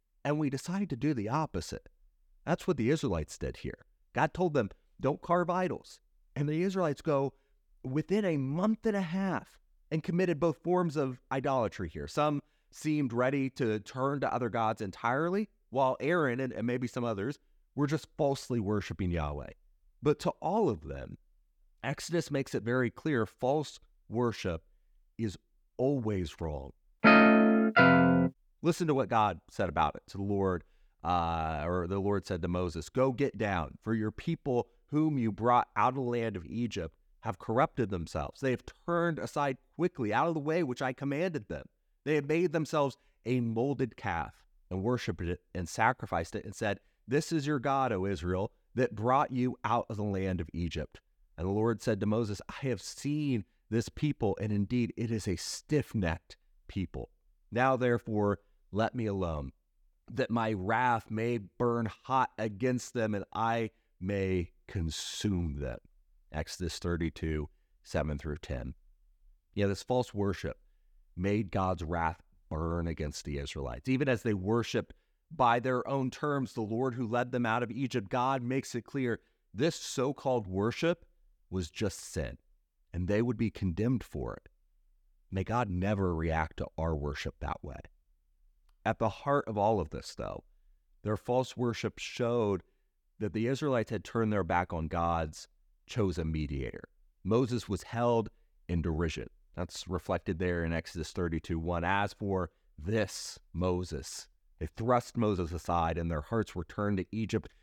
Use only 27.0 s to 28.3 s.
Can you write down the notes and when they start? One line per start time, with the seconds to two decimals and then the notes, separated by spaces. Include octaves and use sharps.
27.04 A3 C#4 D#4 F4 D#5
27.77 F2 C3 F#3 B4 E5 F5